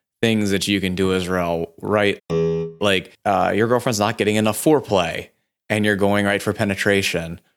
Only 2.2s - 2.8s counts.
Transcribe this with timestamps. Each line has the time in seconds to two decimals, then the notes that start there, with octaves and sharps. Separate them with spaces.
2.30 E2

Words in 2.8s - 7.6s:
Like uh, your girlfriend's not getting enough foreplay, and you're going right for penetration.